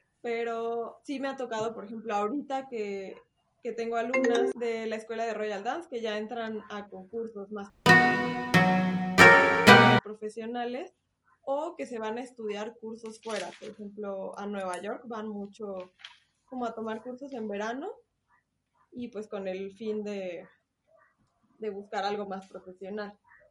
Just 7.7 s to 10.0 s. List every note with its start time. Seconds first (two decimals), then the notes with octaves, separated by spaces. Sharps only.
7.86 B3 F#4
8.54 F#3
9.18 G4 A4 A#4 C#5
9.67 B2 A#3 G4 B4 F#5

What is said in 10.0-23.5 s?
profesionales o que se van a estudiar cursos fuera, por ejemplo, a Nueva York van mucho como a tomar cursos en verano y pues con el fin de, de buscar algo más profesional.